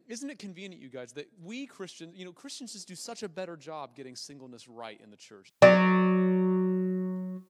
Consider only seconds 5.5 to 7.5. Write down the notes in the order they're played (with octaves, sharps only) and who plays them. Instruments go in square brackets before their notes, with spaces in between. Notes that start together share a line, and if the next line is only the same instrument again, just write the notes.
[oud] F#3 [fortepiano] D5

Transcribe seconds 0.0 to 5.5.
Isn't it convenient, you guys, that we Christians, you know, Christians just do such a better job getting singleness right in the church?